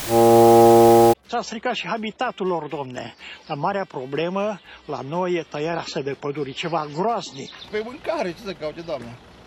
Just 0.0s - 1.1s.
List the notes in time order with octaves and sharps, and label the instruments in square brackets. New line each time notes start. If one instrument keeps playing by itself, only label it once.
[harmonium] A#2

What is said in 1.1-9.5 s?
S-a stricat și habitatul lor, domne. Dar marea problemă la noi e tăierea asta de păduri, ceva groaznic. Pe mâncare, ce să caute, doamne?